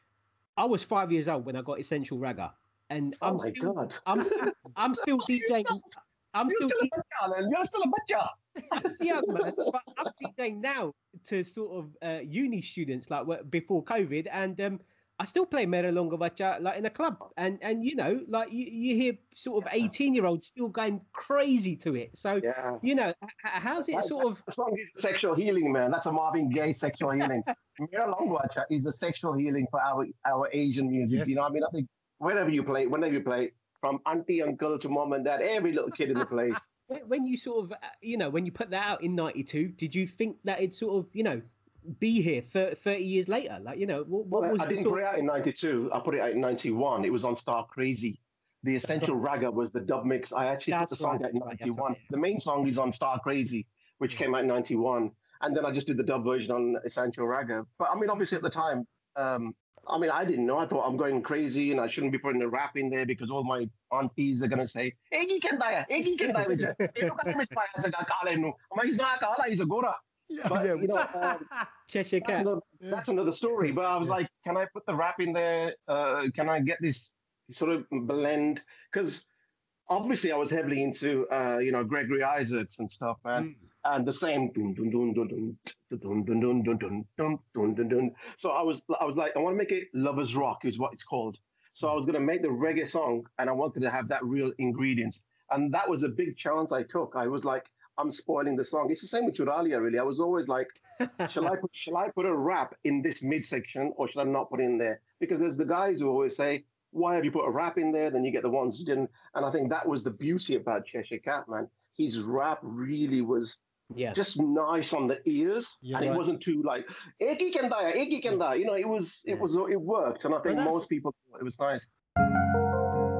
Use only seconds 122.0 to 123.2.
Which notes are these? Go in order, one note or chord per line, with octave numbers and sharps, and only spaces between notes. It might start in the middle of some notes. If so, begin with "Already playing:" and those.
F#2 C#3 G#3 F5
F#5
A#4
C5
F#2 C#3 G#3 A#4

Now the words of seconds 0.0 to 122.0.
I was five years old when I got Essential Ragga, and Oh I'm still, God. I'm still, I'm still DJing. I'm still still a butcher. You're still a butcher. Young man, but I'm DJing now to sort of uh, uni students like before COVID, and um, I still play Mera Laung Gawacha like in a club, and and you know like you, you hear sort of 18 year olds still going crazy to it. So Yeah. you know how's it sort of The song is sexual healing, man. That's a Marvin Gaye sexual healing. Mera Laung Gawacha is a sexual healing for our our Asian music. Yes. You know, what I mean, I think whenever you play, whenever you play, from auntie, uncle to mom and dad, every little kid in the place. When when you sort of uh, you know when you put that out in 92 did you think that it'd sort of you know be here 30, 30 years later like you know what, what was I didn't sort put it out in '92. I put it out in '91. It was on Star Crazy. The Essential Ragga was the dub mix. I actually That's put the song right, out in that's right, '91. right. The main song is on Star Crazy, which came out in '91, and then I just did the dub version on Essential Ragga. But I mean, obviously at the time, um, I mean, I didn't know. I thought I'm going crazy, and I shouldn't be putting the rap in there because all my aunties are gonna say, "Egi kendaya, egi kendaya." which- look at him, it's my answer, kakale no. I'm like, He's not a kala, he's a gora. Yeah, But yeah. you know. Um, Cheshire that's another, that's another story. But I was like, can I put the rap in there? Uh, can I get this sort of blend? Because obviously I was heavily into, uh, you know, Gregory Isaacs and stuff, man and the same. So I was, I was like, I want to make it lovers rock is what it's called. So I was going to make the reggae song, and I wanted to have that real ingredients. And that was a big chance I took. I was like, I'm spoiling the song. It's the same with Churalia, really. I was always like, shall I put, shall I put a rap in this midsection or should I not put it in there? Because there's the guys who always say, why have you put a rap in there? Then you get the ones who didn't. And I think that was the beauty about Cheshire Cat, man. His rap really was yeah just nice on the ears. Yeah, and it wasn't too like Eki Kendaya, Eki Kendaya. You know, it was it was it worked. And I think that's- most people thought it was nice.